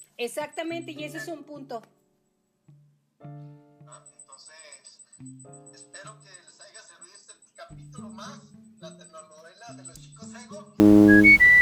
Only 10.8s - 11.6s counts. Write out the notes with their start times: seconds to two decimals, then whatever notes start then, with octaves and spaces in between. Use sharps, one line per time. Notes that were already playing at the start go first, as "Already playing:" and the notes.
Already playing: G#2
11.08 G#6
11.24 C#7
11.40 B6